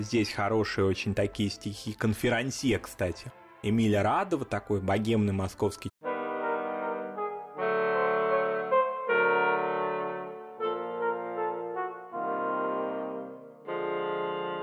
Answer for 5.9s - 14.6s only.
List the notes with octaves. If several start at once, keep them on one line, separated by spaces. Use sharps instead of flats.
G2 D#3 G3 B3 B4
A#4
A#4
G#4
D3 F#3 A3
C5
C#5
C5
D3 F#3 A3 A#4
A#2 F3 A#3 A4
A#4
A4
F#4
C3 D#3 G3 A#3 F4
D3 F3 G#3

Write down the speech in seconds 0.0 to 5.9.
здесь хорошие очень такие стихи. Конферансье, кстати. Эмиля Радова, такой богемный московский